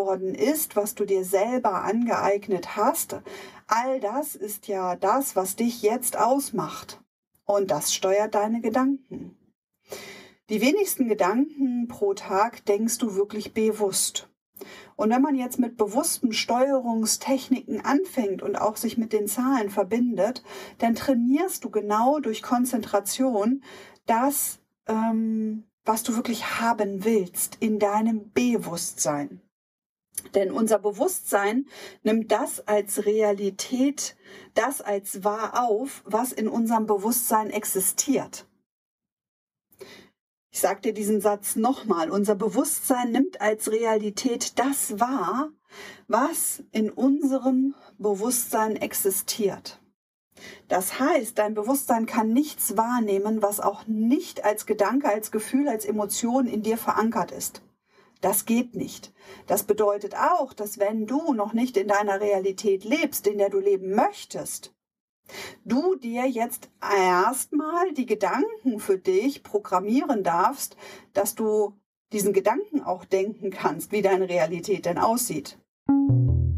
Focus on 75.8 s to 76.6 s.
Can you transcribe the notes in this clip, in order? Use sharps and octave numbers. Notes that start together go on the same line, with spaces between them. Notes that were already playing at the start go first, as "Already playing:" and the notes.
C#4
B2
E2